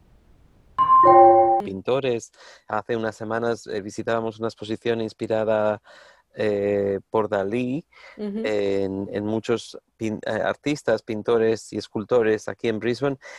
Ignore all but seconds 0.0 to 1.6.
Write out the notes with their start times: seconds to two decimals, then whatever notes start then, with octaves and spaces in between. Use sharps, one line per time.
0.79 C6
1.03 F4 C#5 G5